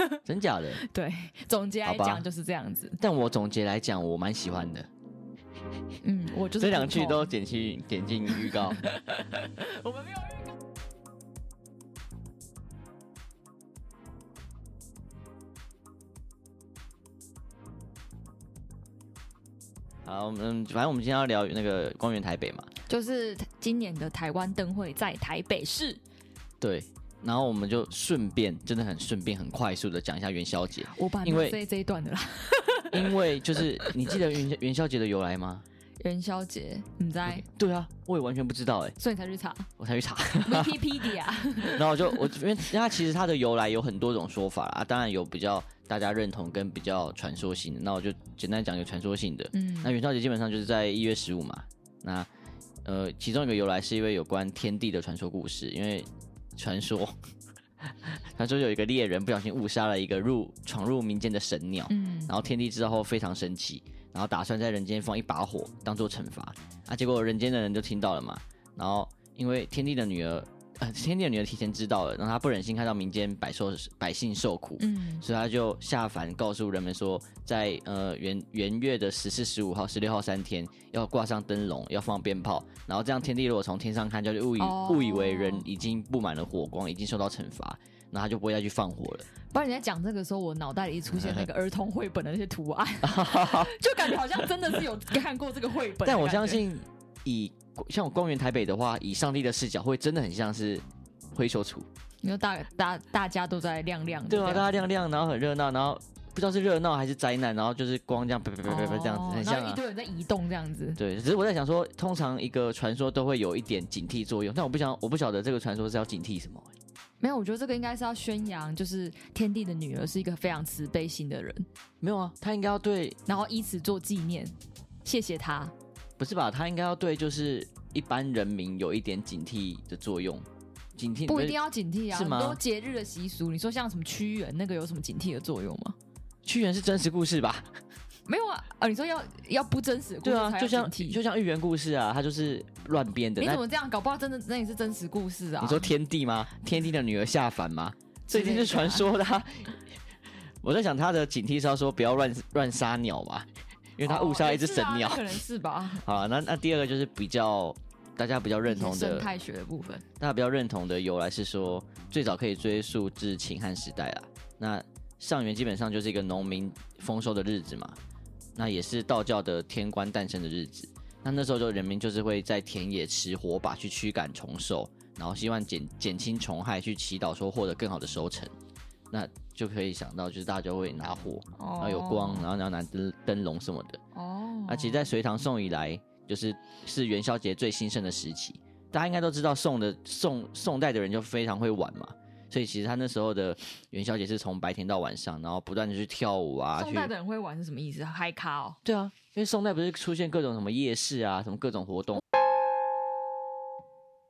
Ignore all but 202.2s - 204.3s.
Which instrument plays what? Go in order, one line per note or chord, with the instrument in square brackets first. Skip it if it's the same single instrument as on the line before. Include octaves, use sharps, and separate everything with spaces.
[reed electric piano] C5 G#5 A5